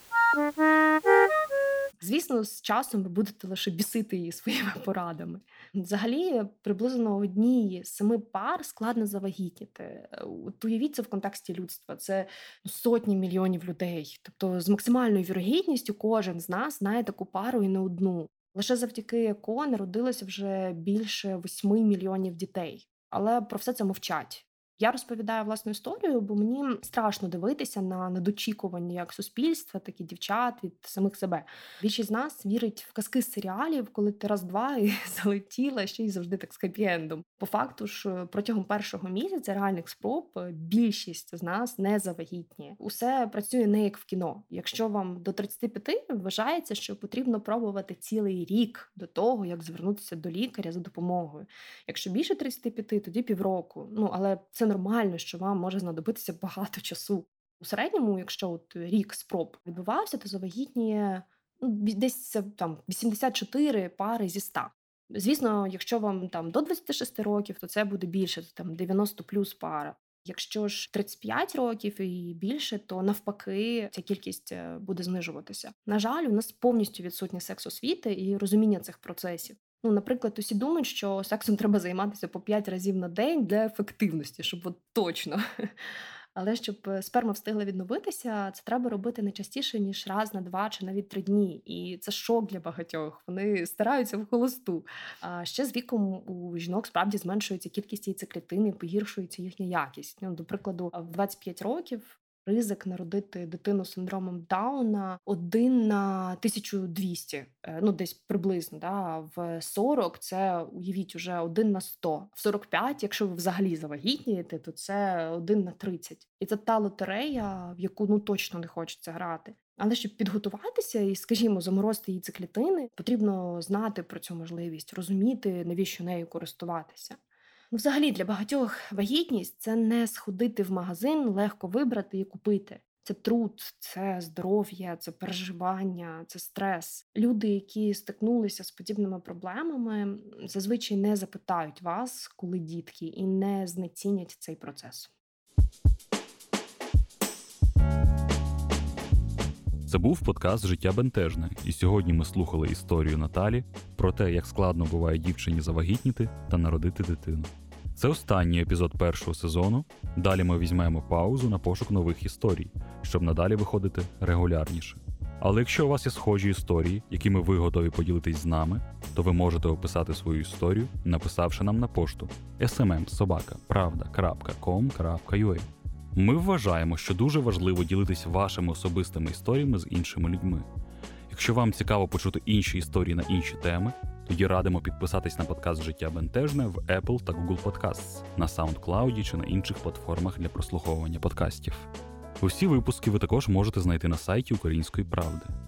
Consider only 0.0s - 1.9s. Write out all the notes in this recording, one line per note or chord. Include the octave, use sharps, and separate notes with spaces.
A#5 F6
D4
D#4
G4 A#4 G#5
D#5 D#6
C#5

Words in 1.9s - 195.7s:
Звісно, з часом ви будете лише бісити її своїми порадами. Взагалі, приблизно одній з семи пар складно завагітніти. От уявіть це в контексті людства. Це сотні мільйонів людей. Тобто, з максимальною вірогідністю кожен з нас знає таку пару і не одну. Лише завдяки ЕКО народилося вже більше восьми мільйонів дітей. Але про все це мовчать. Я розповідаю власну історію, бо мені страшно дивитися на недочікування як суспільства, так і дівчат від самих себе. Більшість з нас вірить в казки з серіалів, коли ти раз-два і залетіла ще й завжди так з хеппі-ендом. По факту ж протягом першого місяця реальних спроб більшість з нас не завагітні. Усе працює не як в кіно. Якщо вам до 35 вважається, що потрібно пробувати цілий рік до того, як звернутися до лікаря за допомогою. Якщо більше 35, тоді півроку. Ну але це це нормально, що вам може знадобитися багато часу. У середньому, якщо от рік спроб відбувався, то завагітніє ну, десь там 84 пари зі 100. Звісно, якщо вам там до 26 років, то це буде більше, там 90 плюс пара. Якщо ж 35 років і більше, то навпаки ця кількість е, буде знижуватися. На жаль, у нас повністю відсутня секс освіти і розуміння цих процесів. Ну, наприклад, усі думають, що сексом треба займатися по 5 разів на день для ефективності, щоб от точно. Але щоб е, сперма встигла відновитися, це треба робити не частіше ніж раз на два чи навіть три дні. І це шок для багатьох. Вони стараються в холосту. А ще з віком у жінок справді зменшується кількість яйцеклітин і погіршується їхня якість. Ну, до прикладу, в 25 років ризик народити дитину з синдромом Дауна один на 1200, е, ну десь приблизно. Да? В 40 це уявіть уже один на 100. В 45, якщо ви взагалі завагітнієте, то це один на 30. І це та лотерея, в яку ну точно не хочеться грати. Але щоб підготуватися і, скажімо, заморозити її циклітини, потрібно знати про цю можливість, розуміти, навіщо нею користуватися. Ну, взагалі, для багатьох вагітність це не сходити в магазин, легко вибрати і купити. Це труд, це здоров'я, це переживання, це стрес. Люди, які стикнулися з подібними проблемами, зазвичай не запитають вас, коли дітки, і не знецінять цей процес. Це був подкаст Життя бентежне, і сьогодні ми слухали історію Наталі про те, як складно буває дівчині завагітніти та народити дитину. Це останній епізод першого сезону. Далі ми візьмемо паузу на пошук нових історій, щоб надалі виходити регулярніше. Але якщо у вас є схожі історії, якими ви готові поділитись з нами, то ви можете описати свою історію, написавши нам на пошту smmsobaka.pravda.com.ua Ми вважаємо, що дуже важливо ділитись вашими особистими історіями з іншими людьми. Якщо вам цікаво почути інші історії на інші теми, тоді радимо підписатись на подкаст Життя Бентежне в Apple та Google Podcasts, на SoundCloud чи на інших платформах для прослуховування подкастів. Усі випуски ви також можете знайти на сайті Української правди.